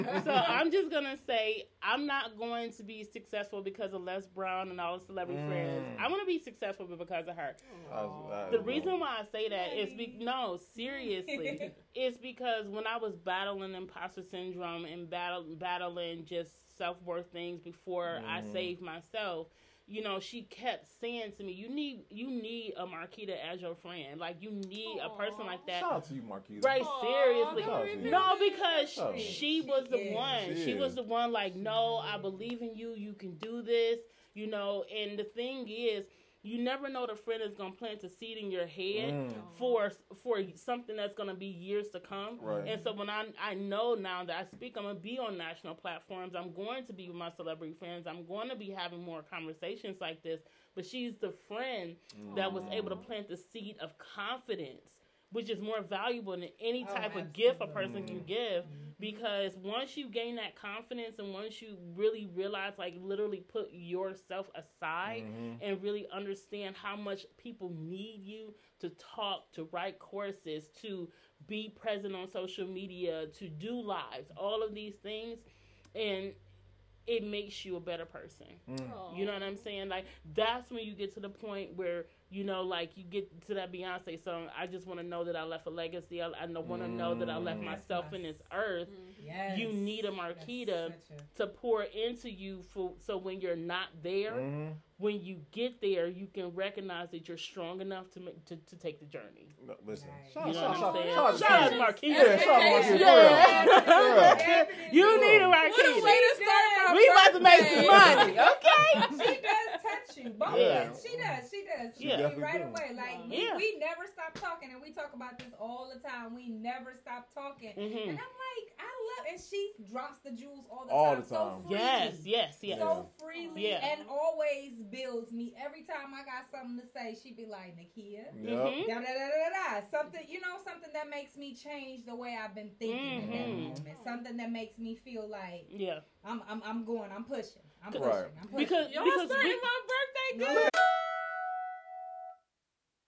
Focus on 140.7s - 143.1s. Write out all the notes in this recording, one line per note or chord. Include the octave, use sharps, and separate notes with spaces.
E5 F#5